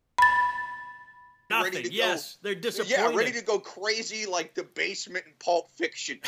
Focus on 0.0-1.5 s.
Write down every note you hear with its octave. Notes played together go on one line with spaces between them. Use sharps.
B5 A6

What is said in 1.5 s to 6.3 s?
nothing. Ready to yes, go. they're disappointed. Yeah, ready to go crazy like the basement in Pulp Fiction.